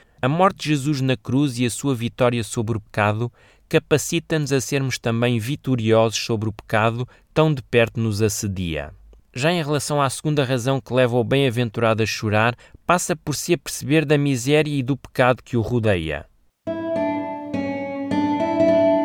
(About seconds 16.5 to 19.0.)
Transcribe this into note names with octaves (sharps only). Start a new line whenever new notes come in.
E4
D4
C#4
D4
E4
E4
D4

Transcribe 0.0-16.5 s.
A morte de Jesus na cruz e a sua vitória sobre o pecado capacita-nos a sermos também vitoriosos sobre o pecado, tão de perto nos assedia. Já em relação à segunda razão que leva o bem-aventurado a chorar, passa por se aperceber da miséria e do pecado que o rodeia.